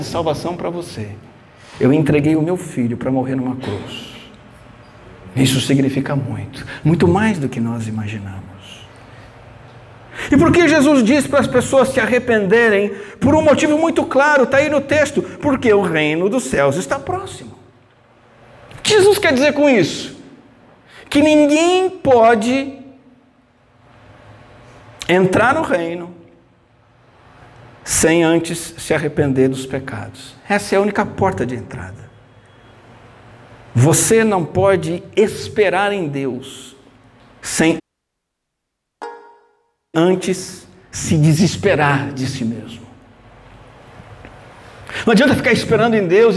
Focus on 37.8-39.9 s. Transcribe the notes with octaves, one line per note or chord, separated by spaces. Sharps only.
G#4 A#4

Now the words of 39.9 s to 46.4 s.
antes se desesperar de si mesmo. Não adianta ficar esperando em Deus,